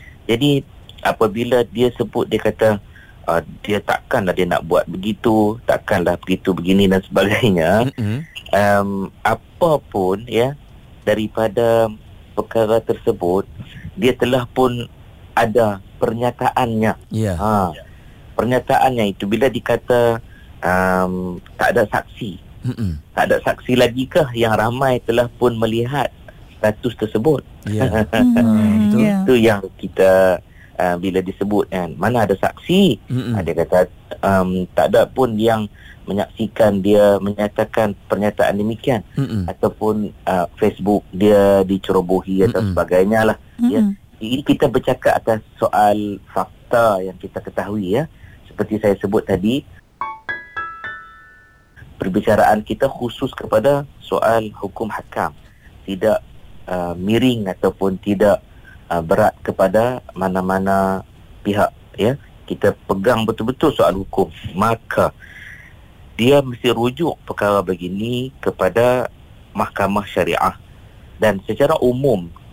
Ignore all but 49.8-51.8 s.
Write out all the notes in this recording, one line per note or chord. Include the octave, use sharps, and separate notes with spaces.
A5 C#6
G#6 B6
E6 G#6
F#6 A6